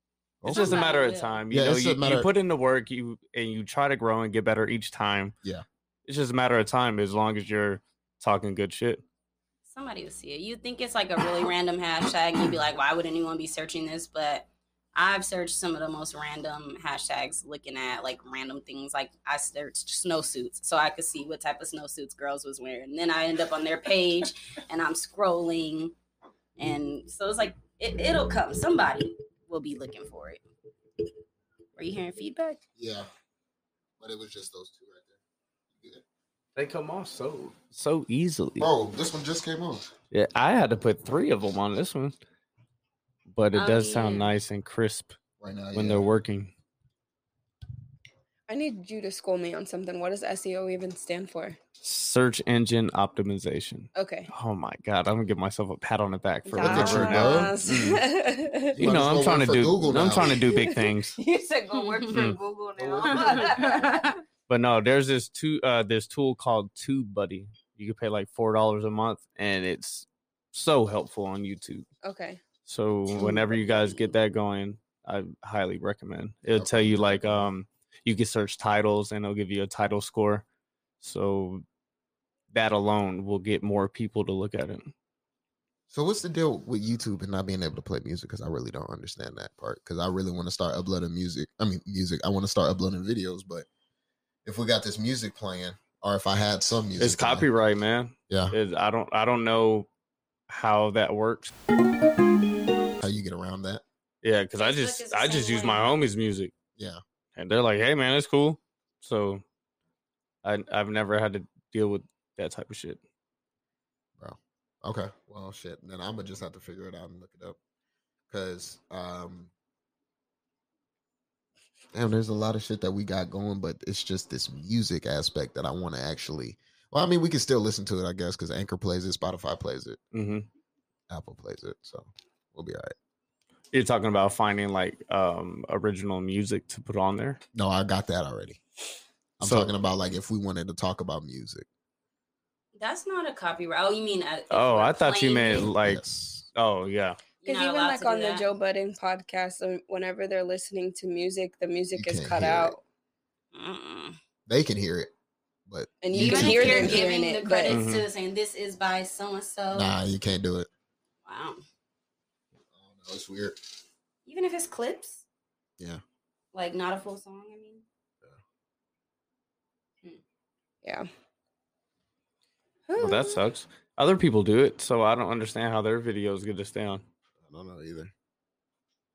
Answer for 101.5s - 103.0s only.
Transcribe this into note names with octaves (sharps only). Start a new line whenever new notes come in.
A#3 G#4
F4
F#4
D4
D#4
G#3 F4
G#4
F#4 A#4